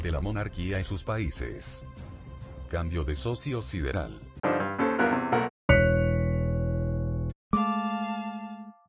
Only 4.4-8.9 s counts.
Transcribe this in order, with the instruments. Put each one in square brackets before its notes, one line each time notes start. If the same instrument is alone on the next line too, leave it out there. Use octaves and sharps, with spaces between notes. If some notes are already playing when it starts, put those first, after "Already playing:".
[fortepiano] G2 D3 F3 D4 D#4
G2
D#2 C#4 A4 C5
E2 G2 B3 F4 A#4 F#6
E2 C3
B1 A#2 A3 A#4 F#5
[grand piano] E1 C#5 F#6 B6 C#7 F7
[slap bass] G#3 A3 [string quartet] F5 A5 [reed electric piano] D6